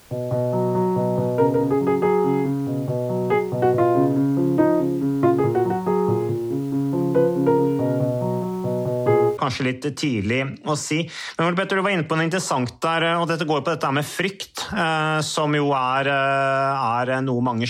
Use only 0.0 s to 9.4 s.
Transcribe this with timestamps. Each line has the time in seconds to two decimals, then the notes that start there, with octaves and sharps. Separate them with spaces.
0.11 B2
0.31 B2
0.53 F#3
0.75 F#3
0.96 B2
1.18 B2
1.38 C#3 A#4
1.54 A#4
1.60 C#3
1.71 G#4
1.81 F#3
1.87 G#4
2.02 F#3 G#4
2.24 C#3
2.45 C#3
2.66 B2
2.88 B2
3.09 F#3
3.30 F#3 G#4
3.52 B2
3.62 F#4
3.74 B2 F4
3.95 C#3
4.16 C#3
4.37 F3
4.58 F3 D#4
4.79 C#3
5.01 C#3
5.23 A#2 F4
5.38 G#4
5.44 A#2
5.55 F#4
5.65 F#3 F#4
5.86 F#3 G#4
6.08 A#2
6.29 A#2
6.50 C#3
6.72 C#3
6.93 F3
7.15 F3 B4
7.36 C#3
7.46 A#4
7.57 C#3
7.79 B2
8.00 B2
8.21 F#3
8.42 F#3
8.64 B2
8.85 B2
9.06 A#2 G#4